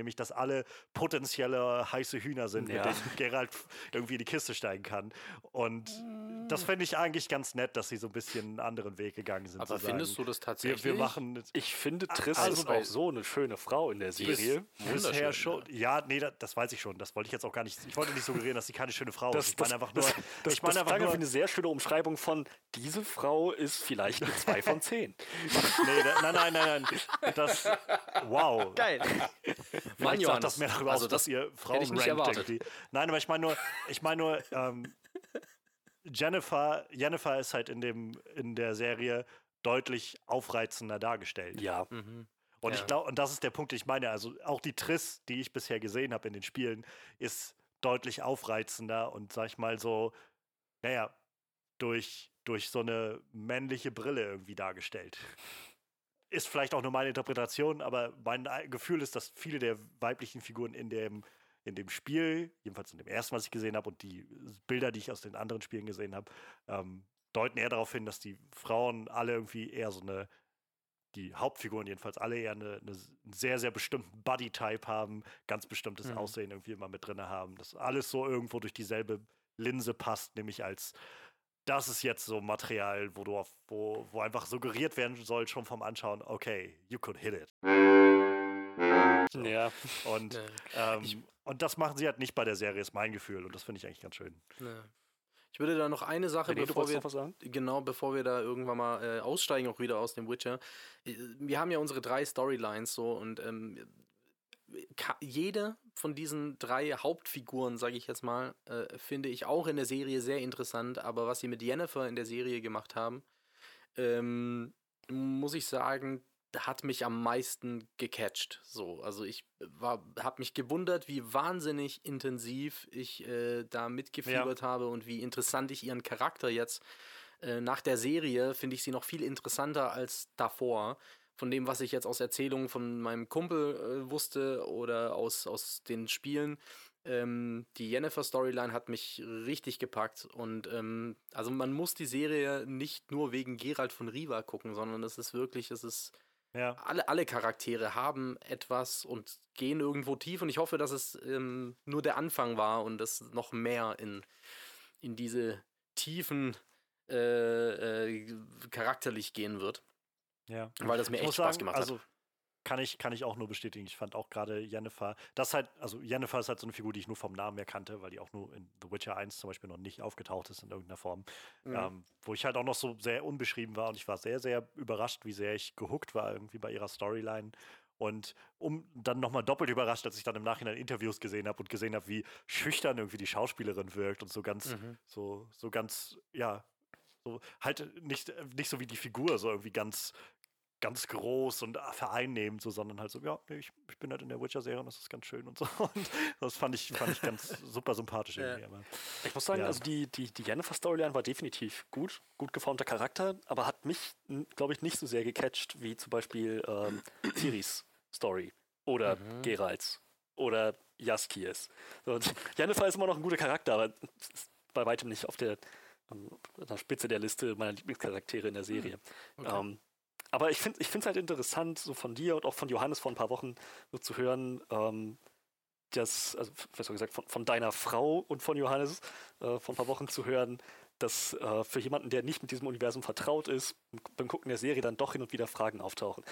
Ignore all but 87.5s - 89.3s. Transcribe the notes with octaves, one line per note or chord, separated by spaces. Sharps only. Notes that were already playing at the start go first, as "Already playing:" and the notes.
G2
F2
F#2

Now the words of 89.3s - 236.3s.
So. ja. Und, ähm, und das machen sie halt nicht bei der Serie, ist mein Gefühl. Und das finde ich eigentlich ganz schön. Ja. Ich würde da noch eine Sache, du bevor wir, noch was sagen? genau, bevor wir da irgendwann mal äh, aussteigen, auch wieder aus dem Witcher. Äh, Wir haben ja unsere drei Storylines so und ähm, jede von diesen drei Hauptfiguren, sage ich jetzt mal, äh, finde ich auch in der Serie sehr interessant. Aber was sie mit Jennifer in der Serie gemacht haben, ähm, muss ich sagen, hat mich am meisten gecatcht. So, also ich war, habe mich gewundert, wie wahnsinnig intensiv ich äh, da mitgefiebert habe und wie interessant ich ihren Charakter jetzt äh, nach der Serie finde ich sie noch viel interessanter als davor. Von dem, was ich jetzt aus Erzählungen von meinem Kumpel äh, wusste oder aus, aus den Spielen. Ähm, die Jennifer-Storyline hat mich richtig gepackt. Und ähm, also man muss die Serie nicht nur wegen Gerald von Riva gucken, sondern es ist wirklich, es ist Ja. alle, alle Charaktere haben etwas und gehen irgendwo tief und ich hoffe, dass es ähm, nur der Anfang war und es noch mehr in, in diese Tiefen äh, äh, charakterlich gehen wird, Ja. weil das mir Ich echt Spaß sagen, gemacht also hat. kann ich, kann ich auch nur bestätigen. Ich fand auch gerade Jennifer, das halt, also Jennifer ist halt so eine Figur, die ich nur vom Namen her kannte, weil die auch nur in The Witcher 1 zum Beispiel noch nicht aufgetaucht ist in irgendeiner Form. Mhm. Ähm, wo ich halt auch noch so sehr unbeschrieben war und ich war sehr, sehr überrascht, wie sehr ich gehuckt war irgendwie bei ihrer Storyline. Und um dann nochmal doppelt überrascht, als ich dann im Nachhinein Interviews gesehen habe und gesehen habe, wie schüchtern irgendwie die Schauspielerin wirkt und so ganz, Mhm. so, so ganz, ja, so halt nicht, nicht so wie die Figur, so irgendwie ganz, ganz groß und vereinnehmend, so, sondern halt so, ja, nee, ich, ich bin halt in der Witcher-Serie und das ist ganz schön und so. Und das fand ich, fand ich ganz super sympathisch irgendwie. Aber, Ich muss sagen, Ja. also die, die, die Jennifer-Storyline war definitiv gut, gut geformter Charakter, aber hat mich, glaube ich, nicht so sehr gecatcht wie zum Beispiel ähm, Ciris Story oder Geralds oder Jaskiers. So, und Jennifer ist immer noch ein guter Charakter, aber ist bei weitem nicht auf der, ähm, an der Spitze der Liste meiner Lieblingscharaktere in der Serie. Ähm, aber ich finde es halt interessant, so von dir und auch von Johannes vor ein paar Wochen so zu hören, ähm, das, also besser gesagt, von, von deiner Frau und von Johannes äh, vor ein paar Wochen zu hören, dass äh, für jemanden, der nicht mit diesem Universum vertraut ist, beim Gucken der Serie dann doch hin und wieder Fragen auftauchen.